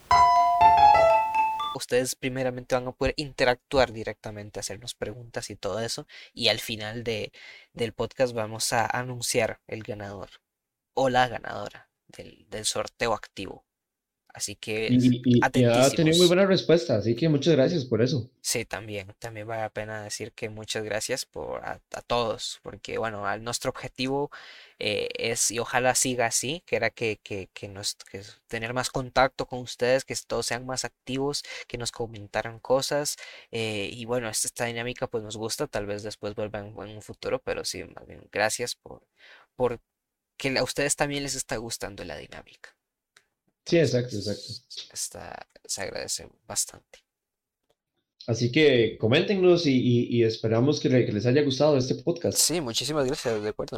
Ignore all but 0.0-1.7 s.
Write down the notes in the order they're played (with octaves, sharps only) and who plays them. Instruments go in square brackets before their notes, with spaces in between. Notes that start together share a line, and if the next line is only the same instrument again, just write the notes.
[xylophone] F5 [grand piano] B5
[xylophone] F5
[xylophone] F5 [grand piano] A5
[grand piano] G#5
[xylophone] A5
[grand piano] E5
[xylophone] A5
A5
D6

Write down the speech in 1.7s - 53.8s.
ustedes primeramente van a poder interactuar directamente, hacernos preguntas y todo eso. Y al final de, del podcast vamos a anunciar el ganador o la ganadora del, del sorteo activo. Así que Y, y, y ha tenido muy buena respuesta, así que muchas gracias por eso. Sí, también, también vale la pena decir que muchas gracias por a, a todos, porque bueno, al- nuestro objetivo eh, es, y ojalá siga así, que era que, que, que, nos, que tener más contacto con ustedes, que todos sean más activos, que nos comentaran cosas, eh, y bueno, esta, esta dinámica pues nos gusta, tal vez después vuelva en, en un futuro, pero sí, más bien, gracias por, por que a ustedes también les está gustando la dinámica. Sí, exacto, exacto. Está, se agradece bastante. Así que coméntenos y, y- y esperamos que, le- que les haya gustado este podcast. Sí, muchísimas gracias, de acuerdo.